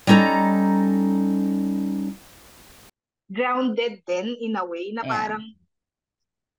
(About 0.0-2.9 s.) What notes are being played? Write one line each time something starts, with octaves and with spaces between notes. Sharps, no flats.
G3 C#4 D#4 A4 A#5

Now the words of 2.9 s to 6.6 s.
grounded then in a way na Yeah. parang